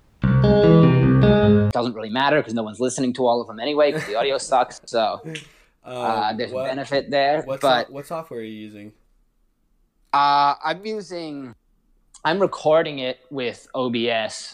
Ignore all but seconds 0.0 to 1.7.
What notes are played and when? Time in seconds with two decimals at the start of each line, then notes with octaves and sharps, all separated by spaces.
0.24 C2
0.44 G#3
0.64 E3
0.83 C3
1.03 C2
1.23 G#3
1.43 G#2